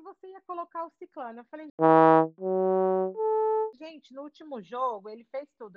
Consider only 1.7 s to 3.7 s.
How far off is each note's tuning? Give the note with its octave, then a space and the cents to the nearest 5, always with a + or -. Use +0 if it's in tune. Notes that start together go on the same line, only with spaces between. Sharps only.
E3 -45
F#3 +25
A4 -15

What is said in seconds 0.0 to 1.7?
você ia colocar o ciclano? Eu falei,